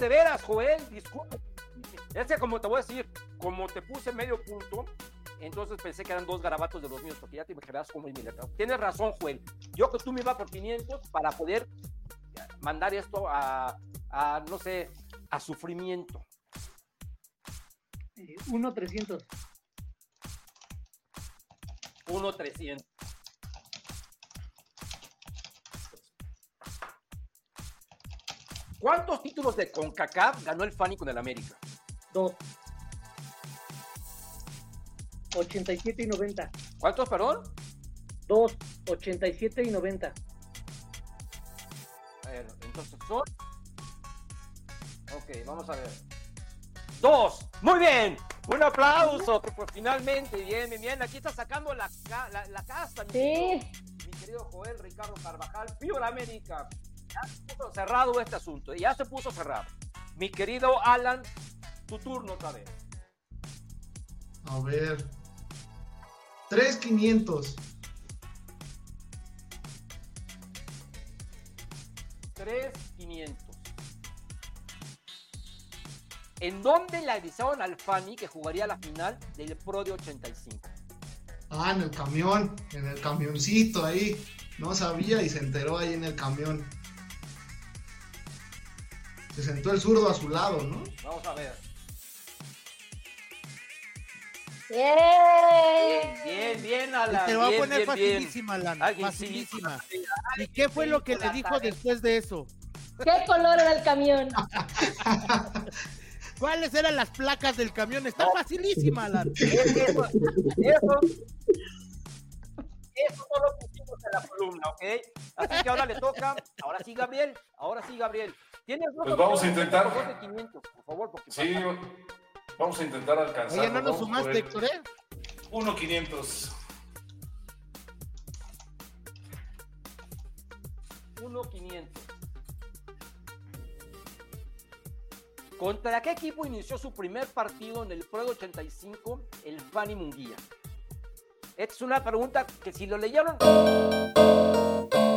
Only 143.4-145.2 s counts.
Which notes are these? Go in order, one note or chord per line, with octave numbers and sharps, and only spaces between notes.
F2 D3 A3 D#4 D#5
G5
G5
F2 D3 A3 D#4 C5
A#4
D3 A3 C5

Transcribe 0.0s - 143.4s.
de veras, Joel, disculpe. Es que como te voy a decir, como te puse medio punto, entonces pensé que eran dos garabatos de los míos, porque ya te imaginarás cómo es mi letra. Tienes razón, Joel. Yo que tú me iba por 500 para poder mandar esto a, a, no sé, a sufrimiento. Eh, 1 ¿Cuántos títulos de CONCACAF ganó el Fanny con el América? 2. 87 y 90. ¿Cuántos, perdón? 2. 87 y 90. A ver, entonces son. Ok, vamos a ver. Dos. Muy bien. Un aplauso. que, Pues finalmente, bien, bien. Aquí está sacando la, la, la casa, mi, Sí. querido, mi querido Joel Ricardo Carvajal. Viva América. Ya se puso cerrado este asunto. Ya se puso cerrado. Mi querido Alan, tu turno otra vez. A ver. 3500. 3,500. ¿En dónde le avisaron al Fanny que jugaría la final del Pro de 85? Ah, en el camión, en el camioncito ahí. No sabía y se enteró ahí en el camión. Se sentó el zurdo a su lado, ¿no? Vamos a ver. ¡Bien! Bien, bien, Alan. Te lo voy a poner bien, bien. facilísima, Alan. Alguien Facilísima. sí. ¿Y qué fue lo que le dijo después de eso? ¿Qué color era el camión? ¿Cuáles eran las placas del camión? Está facilísima, Alan. Eso, eso, eso no lo pusimos en la columna, ¿ok? Así que ahora le toca, ahora sí, Gabriel, ahora sí, Gabriel. ¿Tienes Pues vamos a intentar. Por favor, de 500, por favor, porque Sí, vamos a intentar alcanzar. Oye, no nos sumaste, Héctor, ¿eh? 1.500. 1.500. ¿Contra qué equipo inició su primer partido en el Pro 85 el Fanny Munguía? Esta es una pregunta que si lo leyeron